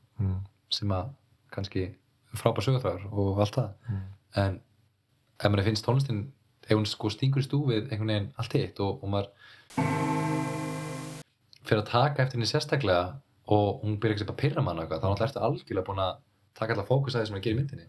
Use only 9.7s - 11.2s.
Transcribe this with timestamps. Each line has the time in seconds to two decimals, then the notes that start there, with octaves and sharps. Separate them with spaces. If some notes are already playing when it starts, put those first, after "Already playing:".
9.77 G#2 C3 D#3 E5 A5 C#7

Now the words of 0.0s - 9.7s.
mm. sem að kannski frábær sögurþráður og allt það, Mm. en ef maður finnst tónlistin, ef hún sko stingur í stúfið einhvern veginn allt hitt og, og maður